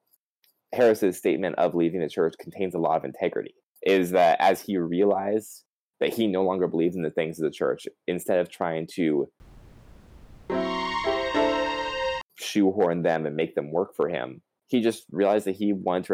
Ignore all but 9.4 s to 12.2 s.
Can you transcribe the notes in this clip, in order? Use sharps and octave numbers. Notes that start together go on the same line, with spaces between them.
F#3 C4 E4 A#5 C6 C#6
E4 G4 C5 A#5
D4 E4 A4